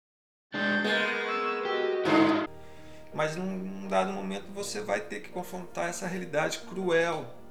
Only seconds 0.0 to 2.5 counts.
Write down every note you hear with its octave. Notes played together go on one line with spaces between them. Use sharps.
G#3 D4 G6 A6
G#3 A#3 B3
C#6 E6
F#4 G4 D#5
G2 D3 E4 F4 C5